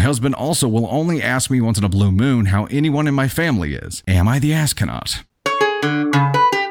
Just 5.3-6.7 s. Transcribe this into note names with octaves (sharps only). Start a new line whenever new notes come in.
C#5
G#4
D3
C#3
B4
G4